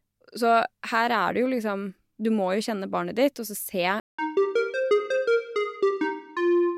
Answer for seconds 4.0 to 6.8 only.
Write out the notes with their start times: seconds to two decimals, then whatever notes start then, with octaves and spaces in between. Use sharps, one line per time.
4.18 D#4
4.37 G4
4.55 A#4
4.74 C5
4.91 G#4
5.10 C5
5.27 A#4
5.56 G#4
5.82 G4
6.01 D#4
6.37 F4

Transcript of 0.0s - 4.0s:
Så her er det jo liksom Du må jo kjenne barnet ditt, og så se,